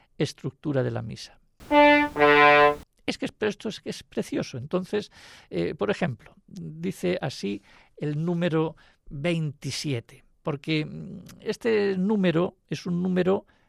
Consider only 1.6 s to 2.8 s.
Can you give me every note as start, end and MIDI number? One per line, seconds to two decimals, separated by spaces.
1.71 2.02 62
2.17 2.66 50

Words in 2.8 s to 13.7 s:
Es que esto es, que es precioso. Entonces, eh, por ejemplo, dice así el número 27, porque mm, este número es un número